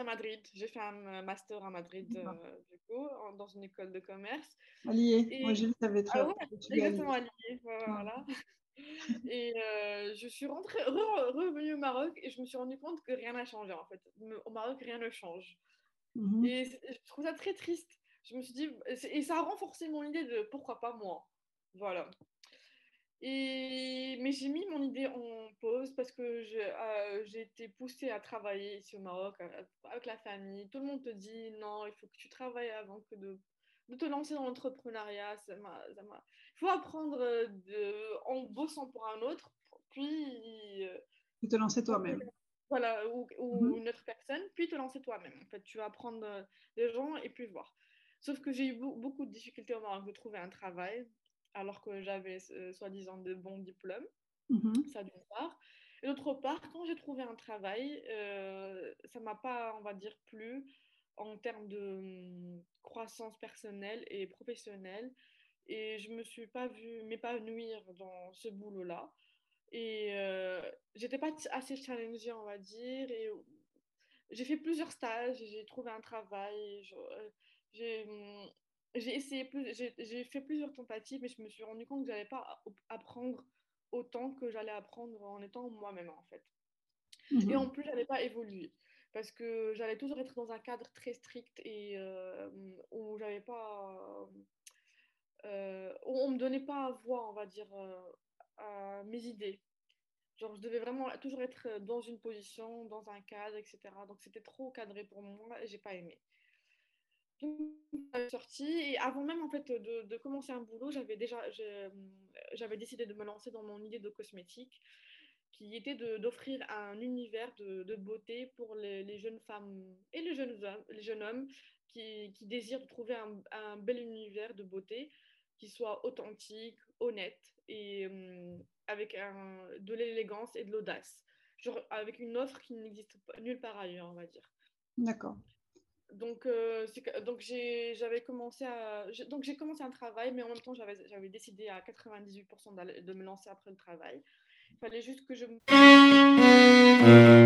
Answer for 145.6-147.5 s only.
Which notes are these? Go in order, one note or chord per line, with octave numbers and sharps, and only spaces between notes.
C#4
B3
A#2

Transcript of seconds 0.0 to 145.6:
Madrid. J'ai fait un master à Madrid, euh, du coup, dans une école de commerce. Allié. Moi, j'ai vu que avais ah, ouais, Exactement, allié. Voilà. et euh, je suis rentrée, revenue au Maroc et je me suis rendu compte que rien n'a changé en fait. Au Maroc, rien ne change. Mhm. Et je trouve ça très triste. Je me suis dit, et ça a renforcé mon idée de pourquoi pas moi. Voilà. Et, mais j'ai mis mon idée en pause parce que euh, j'ai été poussée à travailler ici au Maroc avec la famille. Tout le monde te dit non, il faut que tu travailles avant que de de te lancer dans l'entrepreneuriat. Il faut apprendre euh, de, en bossant pour un autre, puis. Euh, te lancer toi-même. Voilà, ou, mhm. une autre personne, puis te lancer toi-même. En fait, tu vas apprendre euh, des gens et puis voir. Sauf que j'ai eu beaucoup de difficultés au Maroc de trouver un travail, alors que j'avais soi-disant de bons diplômes. Mhm. Ça d'une part. Et d'autre part, quand j'ai trouvé un travail, ça m'a pas, on va dire, plu en termes de hum, croissance personnelle et professionnelle. Et je ne me suis pas vue m'épanouir dans ce boulot-là. Et euh, j'étais pas assez challengée, on va dire. Et j'ai fait plusieurs stages, j'ai trouvé un travail. Euh, j'ai hum, j'ai essayé plus, j'ai fait plusieurs tentatives, mais je me suis rendu compte que je n'allais pas apprendre autant que j'allais apprendre en étant moi-même, en fait. Mhm. Et en plus, je n'avais pas évolué parce que j'allais toujours être dans un cadre très strict et euh, où j'avais pas. Euh, où on me donnait pas voix, on va dire, mes idées. Genre, je devais vraiment toujours être dans une position, dans un cadre, etc. Donc, c'était trop cadré pour moi et j'ai pas aimé. Donc, sorti et avant même en fait de, commencer un boulot, j'avais déjà j'avais décidé de me lancer dans mon idée de cosmétique qui était d'offrir un univers de, beauté pour les, jeunes femmes et les jeunes hommes, les jeunes hommes qui, qui désirent trouver un, bel univers de beauté qui soit authentique, honnête et euh, avec un, de l'élégance et de l'audace. Genre avec une offre qui n'existe nulle part ailleurs, on va dire. D'accord. Donc, euh, donc j'avais commencé à donc j'ai commencé un travail, mais en même temps j'avais décidé à 98% de me lancer après le travail. Il fallait juste que je me